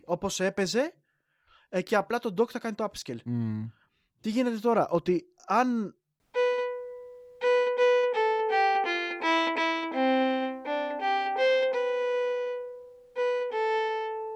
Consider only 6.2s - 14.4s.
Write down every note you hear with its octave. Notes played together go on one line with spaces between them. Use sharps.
B4
B4
B4
A4
G4
F4
E4
E4
C4
D4
G4
C5
B4
B4
A4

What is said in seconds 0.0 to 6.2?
όπως έπαιζε ε, και απλά το dock θα κάνει το upscale. Μμ. Τι γίνεται τώρα, ότι αν,